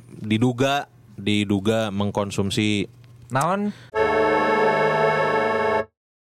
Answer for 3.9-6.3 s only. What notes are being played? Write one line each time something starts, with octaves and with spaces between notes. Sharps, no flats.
D#2 G#2 A3 A4 C#5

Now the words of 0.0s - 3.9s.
diduga diduga mengkonsumsi Naon?